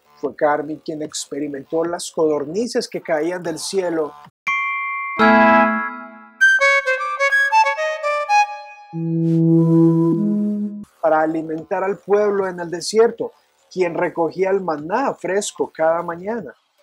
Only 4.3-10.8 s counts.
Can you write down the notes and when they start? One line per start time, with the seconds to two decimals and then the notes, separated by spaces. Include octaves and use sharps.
4.47 C#6 C7 D7
5.19 A3 B3 E4 G#5 E6 F6 G#6
6.41 G6
6.60 C#5
6.86 C5
6.99 D6
7.19 C#5
7.31 G#6
7.51 A5
7.65 C#5
7.77 D#5
8.02 D5
8.28 G#5
8.94 E3
9.48 E4
10.16 G#3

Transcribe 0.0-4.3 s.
Fue Carmi quien experimentó las codornices que caían del cielo